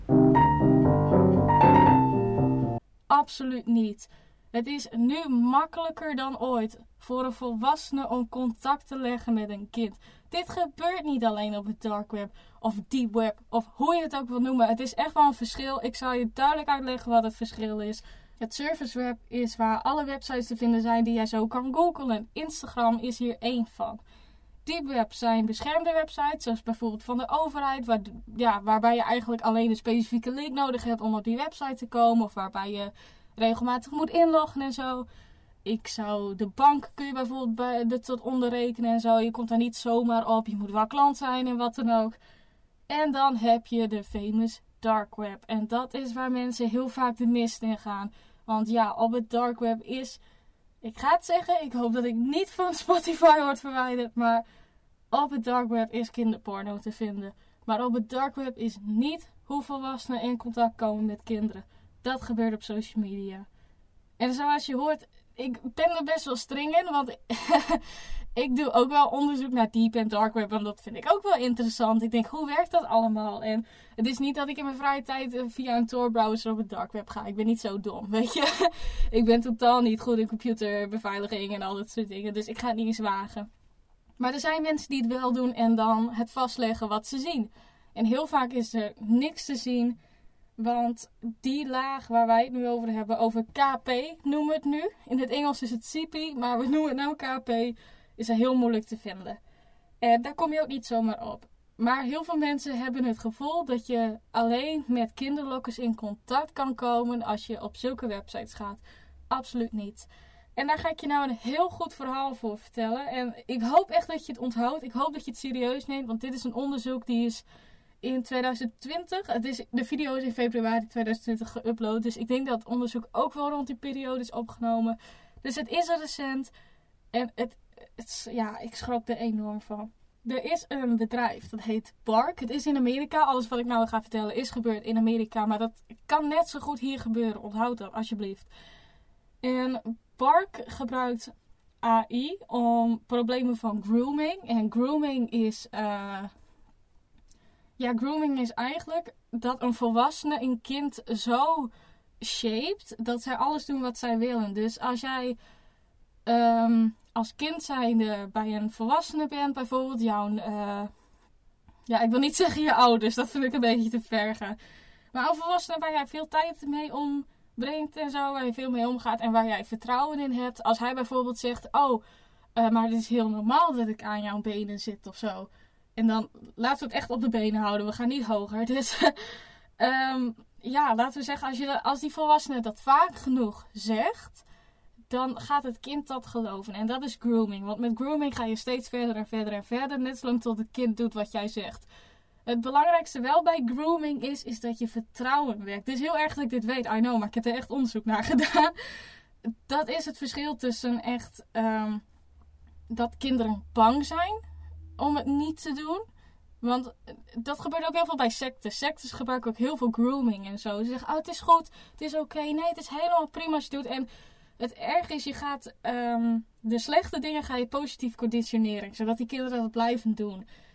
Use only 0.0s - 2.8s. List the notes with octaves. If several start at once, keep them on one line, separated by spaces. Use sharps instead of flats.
C3 D#3 G3
D2 A#5
C3 D#3 G3
G1
G2 D3 F#3 C4
G1
A#5
G2 D3 F#3 C4 A5
A#5
C2 A5
A#2 G3
C2
A#2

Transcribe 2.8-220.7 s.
Absoluut niet. Het is nu makkelijker dan ooit voor een volwassene om contact te leggen met een kind. Dit gebeurt niet alleen op het dark web of deep web of hoe je het ook wil noemen. Het is echt wel een verschil. Ik zal je duidelijk uitleggen wat het verschil is. Het service web is waar alle websites te vinden zijn die jij zo kan googlen. Instagram is hier één van. Web zijn beschermde websites, zoals bijvoorbeeld van de overheid, waar, ja, waarbij je eigenlijk alleen een specifieke link nodig hebt om op die website te komen, of waarbij je regelmatig moet inloggen en zo. Ik zou de bank kun je bijvoorbeeld bij de tot onderrekenen en zo. Je komt daar niet zomaar op. Je moet wel klant zijn en wat dan ook. En dan heb je de famous dark web. En dat is waar mensen heel vaak de mist in gaan. Want ja, op het dark web is. Ik ga het zeggen, ik hoop dat ik niet van Spotify word verwijderd. Maar op het dark web is kinderporno te vinden. Maar op het dark web is niet hoe volwassenen in contact komen met kinderen. Dat gebeurt op social media. En zoals je hoort, ik ben er best wel streng in. Want ik doe ook wel onderzoek naar deep en dark web. En dat vind ik ook wel interessant. Ik denk, hoe werkt dat allemaal? En het is niet dat ik in mijn vrije tijd eh, via een Tor browser op het dark web ga. Ik ben niet zo dom, weet je. ik ben totaal niet goed in computerbeveiliging en al dat soort dingen. Dus ik ga het niet eens wagen. Maar er zijn mensen die het wel doen en dan het vastleggen wat ze zien. En heel vaak is er niks te zien want die laag waar wij het nu over hebben, over KP noemen we het nu. In het Engels is het CP, maar we noemen het nou KP. Is er heel moeilijk te vinden. En daar kom je ook niet zomaar op. Maar heel veel mensen hebben het gevoel dat je alleen met kinderlokkers in contact kan komen als je op zulke websites gaat. Absoluut niet. En daar ga ik je nou een heel goed verhaal voor vertellen. En ik hoop echt dat je het onthoudt. Ik hoop dat je het serieus neemt, want dit is een onderzoek die is in 2020. Het is, de video is in februari 2020 geüpload. Dus ik denk dat het onderzoek ook wel rond die periode is opgenomen. Dus het is recent. En het, het, ja, ik schrok er enorm van. Er is een bedrijf dat heet Bark. Het is in Amerika. Alles wat ik nou ga vertellen is gebeurd in Amerika. Maar dat kan net zo goed hier gebeuren. Onthoud dat alsjeblieft. En Bark gebruikt AI om problemen van grooming. En grooming is. Uh, ja, grooming is eigenlijk dat een volwassene een kind zo shaped dat zij alles doen wat zij willen. Dus als jij um, als kind zijnde bij een volwassene bent, bijvoorbeeld jouw. Uh, ja, ik wil niet zeggen je ouders, dat vind ik een beetje te ver gaan. Maar een volwassene waar jij veel tijd mee ombrengt en zo, waar je veel mee omgaat en waar jij vertrouwen in hebt. Als hij bijvoorbeeld zegt: Oh, uh, maar het is heel normaal dat ik aan jouw benen zit of zo. En dan laten we het echt op de benen houden. We gaan niet hoger. Dus um, ja, laten we zeggen, als, je, als die volwassene dat vaak genoeg zegt, dan gaat het kind dat geloven. En dat is grooming. Want met grooming ga je steeds verder en verder en verder. Net zolang tot het kind doet wat jij zegt. Het belangrijkste wel bij grooming is, is dat je vertrouwen werkt. Het is heel erg dat ik dit weet, I know, maar ik heb er echt onderzoek naar gedaan. Dat is het verschil tussen echt um, dat kinderen bang zijn om het niet te doen. Want dat gebeurt ook heel veel bij secten. Sectes gebruiken ook heel veel grooming en zo. Ze zeggen, oh, het is goed, het is oké. Nee, het is helemaal prima als je doet. En het erg is, je gaat ehm, de slechte dingen ga je positief conditioneren. Zodat die kinderen dat blijven doen.